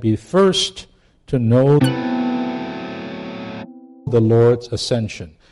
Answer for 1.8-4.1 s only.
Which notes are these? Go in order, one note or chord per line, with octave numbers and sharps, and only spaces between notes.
C3 F#3 A3 B3 C4 E4 B4 F#6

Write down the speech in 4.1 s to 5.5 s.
the Lord's ascension.